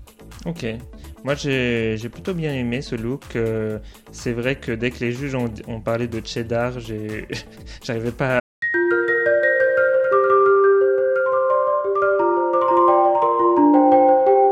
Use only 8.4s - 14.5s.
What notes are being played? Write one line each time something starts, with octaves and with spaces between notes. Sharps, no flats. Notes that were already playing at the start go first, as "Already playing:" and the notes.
A#6
F4 G6
A#4 F6
A#4 A#6
D5 G6
C5 A#6
C5 G6
C5 F6
C5
F6
G4 D6
F6
G4 D6
G4 F6
G4 G6
C5
C5
C5 F6
C6
C5 D6
D5 C6
D5
G4
D6
D5 F6
F4 A#5
C5
C5 D6
C6
F4 A#5
C6
D5 G5
D5
A#5
A#4 C6
F4
D4 A#5
C5 G5
C5 G5
C5
G4 G5